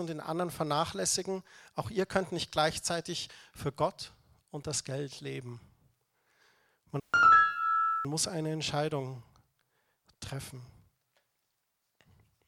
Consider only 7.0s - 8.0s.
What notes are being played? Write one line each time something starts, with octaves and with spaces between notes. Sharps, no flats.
F6
E6
G#6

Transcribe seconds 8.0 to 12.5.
muss eine Entscheidung treffen.